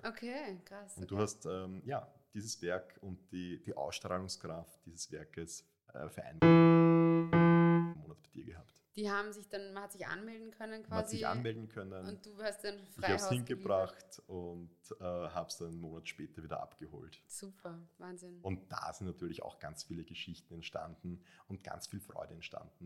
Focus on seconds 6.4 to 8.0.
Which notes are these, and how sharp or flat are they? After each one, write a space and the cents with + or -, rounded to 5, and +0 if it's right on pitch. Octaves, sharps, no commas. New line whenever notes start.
E3 +15
E3 +45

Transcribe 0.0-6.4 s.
Okay, krass. Und okay. du hast ähm, ja, dieses Werk und die, die Ausstrahlungskraft dieses Werkes äh, für einen